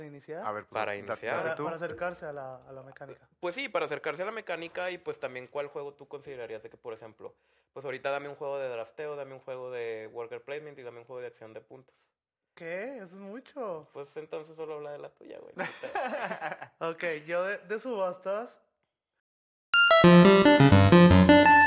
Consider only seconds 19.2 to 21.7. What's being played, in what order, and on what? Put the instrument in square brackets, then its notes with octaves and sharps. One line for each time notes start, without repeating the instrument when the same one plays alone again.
[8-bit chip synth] F6
E5
F3
G3
D4
C#3
G2
F3
F#2
D4
A5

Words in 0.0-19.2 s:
iniciar, A ver, pues, Para iniciar. para, tú. para acercarse a la, a la mecánica. Pues sí, para acercarse a la mecánica y pues también cuál juego tú considerarías de que, por ejemplo, pues ahorita dame un juego de drafteo, dame un juego de worker placement y dame un juego de acción de puntos. ¿Qué? Eso es mucho. Pues entonces solo habla de la tuya, güey. Ok, yo de, de subastas.